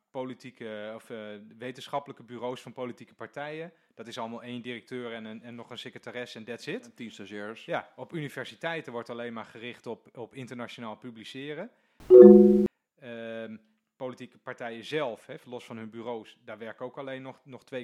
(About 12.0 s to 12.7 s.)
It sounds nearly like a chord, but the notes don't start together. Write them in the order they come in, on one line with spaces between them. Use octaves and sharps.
F#4 B4 F4 G#3